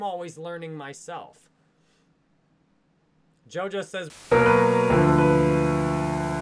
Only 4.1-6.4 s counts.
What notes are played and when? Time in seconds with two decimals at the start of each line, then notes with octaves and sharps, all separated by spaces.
4.31 B2 F#3 A#3 A#4
4.46 B4
4.90 D2 D3 F3
5.18 B4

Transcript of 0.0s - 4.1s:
always learning myself. Jojo says